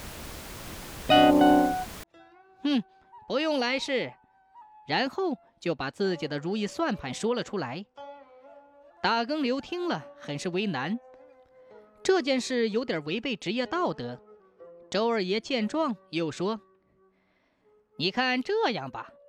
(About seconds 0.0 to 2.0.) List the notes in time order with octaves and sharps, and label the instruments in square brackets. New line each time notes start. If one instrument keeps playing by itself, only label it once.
[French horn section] F#2 C4 D4 [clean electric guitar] D#5 F#5
[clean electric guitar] F#5